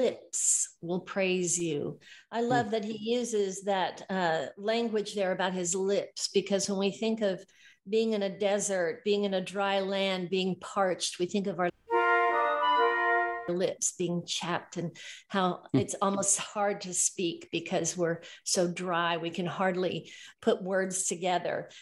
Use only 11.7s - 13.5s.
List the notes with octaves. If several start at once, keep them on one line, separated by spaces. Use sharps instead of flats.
F4 A#4
D4 D#6
B5
F4 A#4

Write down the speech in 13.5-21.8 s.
lips being chapped and how hmm. it's almost hard to speak because we're so dry. We can hardly put words together.